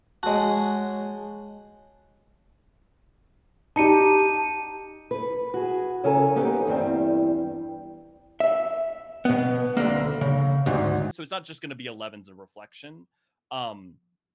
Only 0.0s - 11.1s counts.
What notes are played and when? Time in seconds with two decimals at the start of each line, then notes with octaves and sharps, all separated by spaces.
0.23 G#3 F#4 C#5 A5
3.76 D#4 G4 A5 C#7 D#7
5.11 B4
5.54 F#4 G#4
6.04 C#3 C#4 A4 A#4 G#5 A#5
6.35 A#3 B3 D#4 G4 A4 B4
6.67 E2 G2 G3 C4
8.40 E5
9.25 B2 B3
9.77 D2 D3 A#3
10.21 C#3
10.66 D2 G#2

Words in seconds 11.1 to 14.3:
So it's not just going to be 11's a reflection. Um,